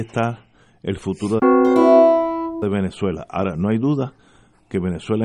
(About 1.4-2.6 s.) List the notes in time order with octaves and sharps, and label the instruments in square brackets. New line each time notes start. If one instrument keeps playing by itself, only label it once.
[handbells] C4 F#4 B4
[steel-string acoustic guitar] C5
E4